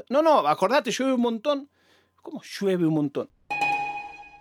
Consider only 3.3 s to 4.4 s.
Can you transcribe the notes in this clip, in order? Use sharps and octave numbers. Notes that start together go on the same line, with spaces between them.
G#5
G#5
G#5